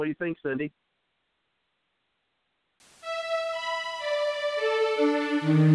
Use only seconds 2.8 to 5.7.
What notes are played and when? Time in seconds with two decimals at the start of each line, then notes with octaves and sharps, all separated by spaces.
3.01 E5
3.52 B5
3.98 D5
4.56 A4
4.95 D4
5.41 D#3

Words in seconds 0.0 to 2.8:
What do you think, Cindy?